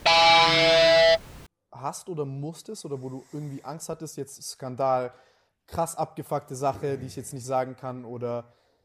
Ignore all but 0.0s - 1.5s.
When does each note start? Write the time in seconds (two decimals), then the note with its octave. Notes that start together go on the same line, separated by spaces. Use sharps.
0.06 E5 G#5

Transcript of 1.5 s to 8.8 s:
hast oder musstest oder wo du irgendwie Angst hattest, jetzt Skandal, krass abgefuckte Sache, die ich jetzt nicht sagen kann oder